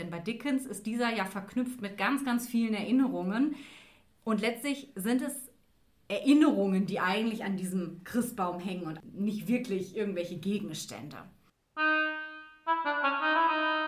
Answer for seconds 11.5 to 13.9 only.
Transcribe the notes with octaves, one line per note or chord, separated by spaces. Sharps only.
D#4
E4
D4
C#4
D#4
E4
D#4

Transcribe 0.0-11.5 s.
Denn bei Dickens ist dieser ja verknüpft mit ganz, ganz vielen Erinnerungen. Und letztlich sind es Erinnerungen, die eigentlich an diesem Christbaum hängen und nicht wirklich irgendwelche Gegenstände.